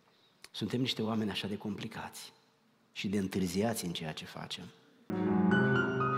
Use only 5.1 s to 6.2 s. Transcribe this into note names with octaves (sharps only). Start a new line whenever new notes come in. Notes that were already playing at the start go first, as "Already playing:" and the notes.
Already playing: G#2 F#3
F#2
C3 F#6
C3 F6
D#6